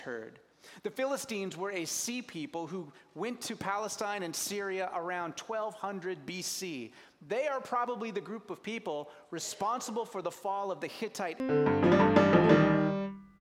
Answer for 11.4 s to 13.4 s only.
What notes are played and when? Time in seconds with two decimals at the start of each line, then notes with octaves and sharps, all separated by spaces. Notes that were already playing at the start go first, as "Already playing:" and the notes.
Already playing: C4
11.49 D3
11.66 G2
11.83 A1 F3
11.92 G3
11.99 G2 A3
12.16 A1 G3
12.33 A1 F3
12.44 A3
12.49 D#3 G3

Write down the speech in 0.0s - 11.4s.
heard. The Philistines were a sea people who went to Palestine and Syria around 1200 BC. They are probably the group of people responsible for the fall of the Hittite